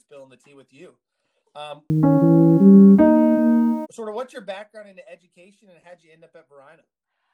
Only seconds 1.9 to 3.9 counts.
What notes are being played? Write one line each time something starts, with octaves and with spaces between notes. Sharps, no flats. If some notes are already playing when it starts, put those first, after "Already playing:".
Already playing: D#3
C#4
E3
G3
A#3 D#4
A#3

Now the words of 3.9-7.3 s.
sort of, what's your background into education, and how'd you end up at Varina?